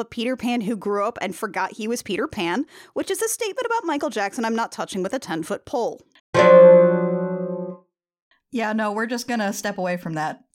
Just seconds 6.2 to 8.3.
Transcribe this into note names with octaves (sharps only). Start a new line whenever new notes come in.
F3 F#3 D4